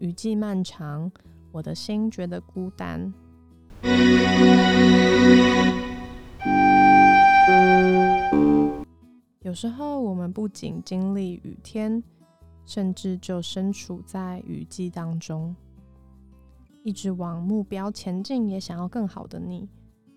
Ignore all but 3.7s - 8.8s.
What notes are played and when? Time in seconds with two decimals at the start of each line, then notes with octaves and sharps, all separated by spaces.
3.82 F#2 B3 F#4 B4 B5 A#6
6.45 G1 G5
7.48 F#3
8.32 D2